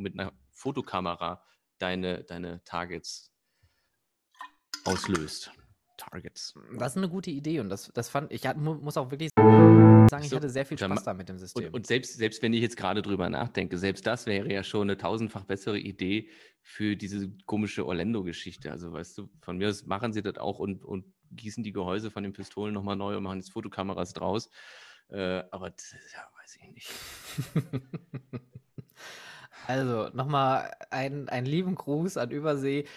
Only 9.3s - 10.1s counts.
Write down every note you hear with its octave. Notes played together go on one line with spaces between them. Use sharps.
A2 A4
E3
A2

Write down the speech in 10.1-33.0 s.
sagen, ich So, hatte sehr viel Spaß da mit dem System. Und, und selbst, selbst wenn ich jetzt gerade drüber nachdenke, selbst das wäre ja schon eine tausendfach bessere Idee für diese komische Orlando-Geschichte. Also weißt du, von mir aus machen sie das auch und, und gießen die Gehäuse von den Pistolen nochmal neu und machen jetzt Fotokameras draus. Äh, aber das, ja, weiß ich nicht. Also, nochmal ein, einen lieben Gruß an Übersee.